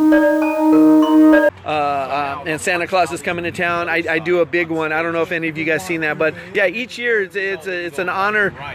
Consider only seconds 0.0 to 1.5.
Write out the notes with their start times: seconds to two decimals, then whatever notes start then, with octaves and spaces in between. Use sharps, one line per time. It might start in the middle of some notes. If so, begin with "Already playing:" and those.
Already playing: D#4
0.12 D5
0.42 A5
0.73 A#4
1.02 D#4 C6
1.33 D5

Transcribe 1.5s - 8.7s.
uh, uh, and Santa Claus is coming to town. I, I, do a big one. I don't know if any of you guys seen that, but yeah, each year it's it's, a, it's an honor